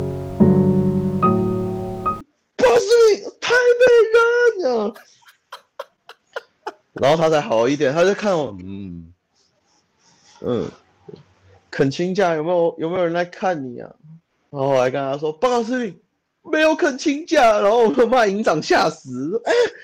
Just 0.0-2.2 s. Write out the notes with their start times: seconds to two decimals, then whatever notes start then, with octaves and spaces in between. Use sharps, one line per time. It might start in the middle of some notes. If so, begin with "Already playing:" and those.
Already playing: F#2 C#3 F#3
0.40 G2 D3 F#3
1.23 A2 F#3 D#6
2.06 D#6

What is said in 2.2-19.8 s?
不是台北人这样。然后他才好一点，他就看我，嗯嗯，恳亲假有没有有没有人来看你啊？然后我还跟他说，报告司令，没有恳亲假。然后我就把营长吓死，哎，